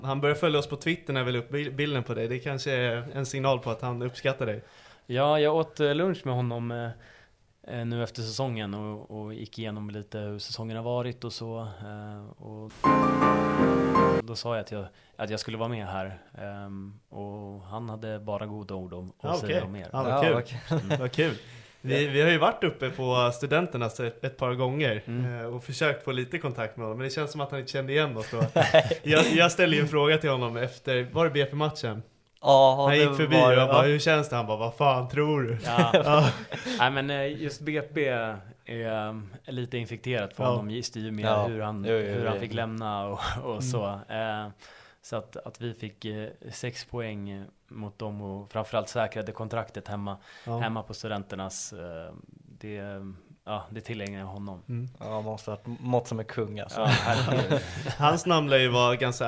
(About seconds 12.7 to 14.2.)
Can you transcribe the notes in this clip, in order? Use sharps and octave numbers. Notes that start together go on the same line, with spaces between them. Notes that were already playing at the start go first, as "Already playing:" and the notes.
F2 D3 G#3 C4 C6
D6
F2 D3 G#3 C4 D6
F2 C3 D#3 G3
F2 C3 D#3 G3 C6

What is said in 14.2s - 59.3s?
då sa jag att, jag att jag skulle vara med här. Um, och han hade bara goda ord om att ah, säga om er. Ja, vad kul. Ja, mm. vad kul. Vi, vi har ju varit uppe på studenterna ett, ett par gånger mm. och försökt få lite kontakt med honom, men det känns som att han inte kände igen oss då. jag, jag ställde ju en fråga till honom efter, var det BP-matchen? Ja, Han gick förbi var, och jag bara, hur känns det? Han bara, vad fan tror du? Ja. ja. Nej men eh, just BP är, är lite infekterat för honom just i och med ja. hur, han, jo, jo, hur han fick lämna och, och mm. så. Eh, så att, att vi fick eh, sex poäng mot dem och framförallt säkrade kontraktet hemma, ja. hemma på studenternas. Det, Ja, det tillägnar jag honom. Mm. Ja, man måste ha mått som en kung alltså. Ja, Hans namn lär ju vara ganska